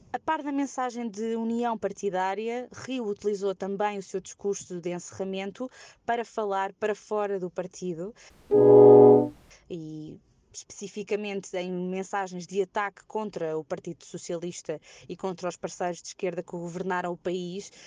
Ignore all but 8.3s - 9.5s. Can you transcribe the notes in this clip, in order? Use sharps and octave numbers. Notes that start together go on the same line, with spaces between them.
B2 B3 D4 G#4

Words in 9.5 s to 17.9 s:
e especificamente em mensagens de ataque contra o Partido Socialista e contra os parceiros de esquerda que governaram o país